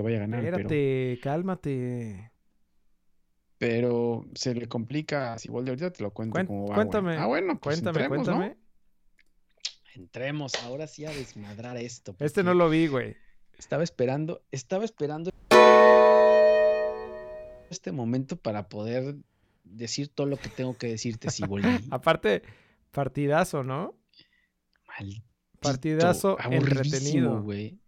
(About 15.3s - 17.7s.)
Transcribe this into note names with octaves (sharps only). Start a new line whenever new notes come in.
A3 F#4 B4 D#5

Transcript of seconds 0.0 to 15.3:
vaya a ganar. pero- Espérate, cálmate. pero se le complica a Siboldi. Ahorita te lo cuento Cuen- cómo va. güey. cuéntame, Ah, bueno, pues cuéntame, entremos, ¿no? cuéntame. Entremos, ahora sí a desmadrar esto. Este no lo vi, güey. Estaba esperando, estaba esperando